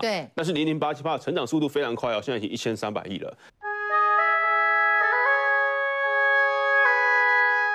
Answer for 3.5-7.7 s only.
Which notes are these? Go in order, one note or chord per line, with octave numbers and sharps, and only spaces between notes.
G#4 G#5
D#5
E5
G#4 G#5
A4
B4
C#5
G#4 G#5
B4